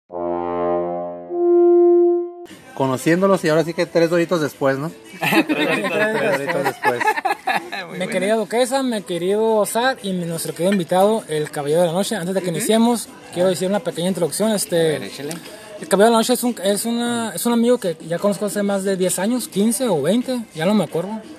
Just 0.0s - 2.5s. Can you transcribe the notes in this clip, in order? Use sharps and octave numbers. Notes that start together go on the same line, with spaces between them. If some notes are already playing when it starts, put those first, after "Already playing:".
F2
F4